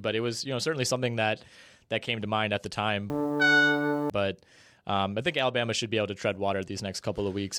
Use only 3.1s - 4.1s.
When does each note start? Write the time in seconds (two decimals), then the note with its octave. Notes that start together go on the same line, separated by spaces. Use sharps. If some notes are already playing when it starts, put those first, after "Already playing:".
Already playing: D3
3.40 F#5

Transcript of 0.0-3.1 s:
But it was, you know, certainly something that that came to mind at the time.